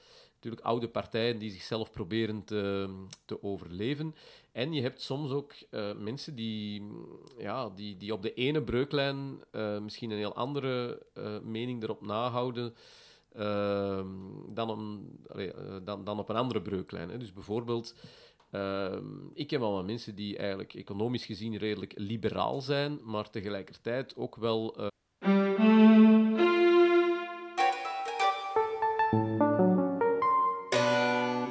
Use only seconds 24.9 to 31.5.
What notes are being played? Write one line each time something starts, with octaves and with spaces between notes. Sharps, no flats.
G3
A3
F4
F#4 G4 B4 C#5
B4
E5
A#4 G#5
G4 B4 D5
A4
A5
A5
A2
D4
F#3
C#4
A#4
C6
B2 B3 D4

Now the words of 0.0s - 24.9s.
natuurlijk oude partijen die zichzelf proberen te, overleven. En je hebt soms ook uh, mensen die, ja, die, die op de ene breuklijn uh, misschien een heel andere uh, mening erop nahouden dan, dan, dan op een andere breuklijn. Hè. Dus bijvoorbeeld ik ken wel mensen die eigenlijk economisch gezien redelijk liberaal zijn, maar tegelijkertijd ook wel